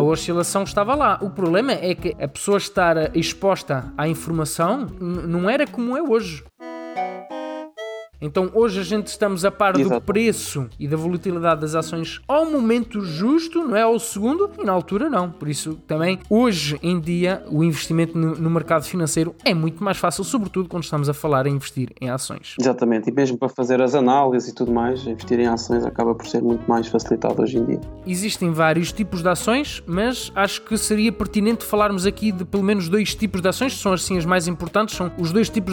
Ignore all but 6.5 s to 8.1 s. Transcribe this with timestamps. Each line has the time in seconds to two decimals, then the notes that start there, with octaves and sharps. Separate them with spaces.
6.60 B3 E4
6.96 F#3 D5 F#5 G5
7.30 C4 D#4 G#5
7.78 A4 E5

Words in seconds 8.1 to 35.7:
Então hoje a gente estamos a par Exato. do preço e da volatilidade das ações ao momento justo, não é ao segundo, e na altura não. Por isso também hoje em dia o investimento no, no mercado financeiro é muito mais fácil, sobretudo quando estamos a falar em investir em ações. Exatamente, e mesmo para fazer as análises e tudo mais, investir em ações acaba por ser muito mais facilitado hoje em dia. Existem vários tipos de ações ações, mas acho que seria pertinente falarmos aqui de pelo menos dois tipos de ações, que são assim as mais importantes, são os dois tipos